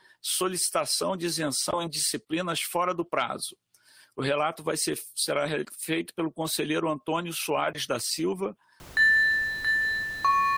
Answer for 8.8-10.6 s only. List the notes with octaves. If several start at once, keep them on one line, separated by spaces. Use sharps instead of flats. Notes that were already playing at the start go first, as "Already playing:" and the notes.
A6
A6
C#6